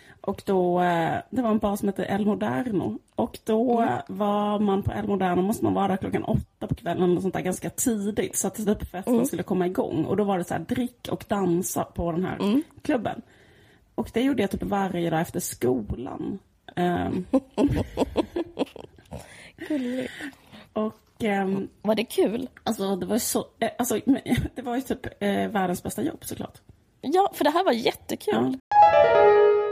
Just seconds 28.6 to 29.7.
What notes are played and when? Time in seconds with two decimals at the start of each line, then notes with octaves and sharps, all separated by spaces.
28.71 G#5
28.82 E5
28.93 D5
29.04 A#4
29.15 G#4